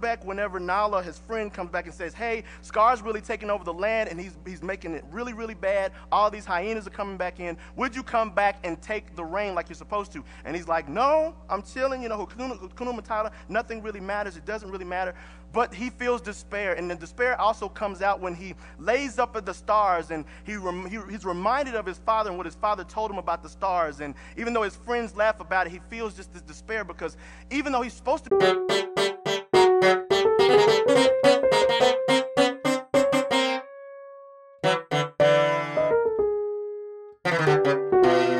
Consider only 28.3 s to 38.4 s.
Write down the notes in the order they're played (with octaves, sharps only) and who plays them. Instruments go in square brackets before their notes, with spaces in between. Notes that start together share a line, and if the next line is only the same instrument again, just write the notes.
[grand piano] G4
[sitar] F#3 G#3 [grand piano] F#4
[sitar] G3 A3
G3 A3
G3 A3
[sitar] G#3 A#3 [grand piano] F#4
[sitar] F#3 G#3
[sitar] G3 A3 [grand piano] G4
[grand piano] A4
[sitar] A#3 [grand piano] G4
[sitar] B3
[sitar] G#3 A#3 [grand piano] G#4
[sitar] G3 A3 [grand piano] A4
[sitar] C#4 [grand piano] B4
[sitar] A#3 C4
[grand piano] C5
[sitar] B3 C#4 [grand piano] C#5
[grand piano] C5
[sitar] G#3 A#3
[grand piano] C5
[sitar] A#3
[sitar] A3 B3 [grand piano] C5
[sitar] A#3 C4
B3 C#4
C4 D4
[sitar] C4 D4 [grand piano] C#5
[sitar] C4 D4
A#3 C4
E3 F#3
D3 E3
[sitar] D3 E3 [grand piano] D5
[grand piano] D#5
A#4
A4
G#4
[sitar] F3
E3
D#3
[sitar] D3 [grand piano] G4
[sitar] C#3
[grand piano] F#4
[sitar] B2 [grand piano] F4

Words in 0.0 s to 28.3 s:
back whenever Nala, his friend, comes back and says, Hey, Scar's really taking over the land, and he's, he's making it really, really bad. All these hyenas are coming back in. Would you come back and take the reign like you're supposed to? And he's like, No, I'm chilling. You know, Hakuna Matata, nothing really matters. It doesn't really matter. But he feels despair, and the despair also comes out when he lays up at the stars and he, rem- he, he's reminded of his father and what his father told him about the stars. And even though his friends laugh about it, he feels just this despair because even though he's supposed to